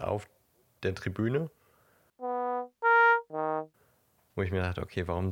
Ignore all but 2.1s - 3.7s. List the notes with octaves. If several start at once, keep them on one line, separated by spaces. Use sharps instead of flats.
B3
A#4
D#3